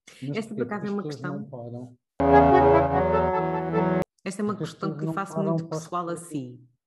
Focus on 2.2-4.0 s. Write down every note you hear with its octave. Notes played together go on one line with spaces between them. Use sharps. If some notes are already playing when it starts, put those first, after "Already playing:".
Already playing: E2 C#3
G#4
E2 F#4
E4
F#3 F#4
A4
E2 A4
A4
F#3 A4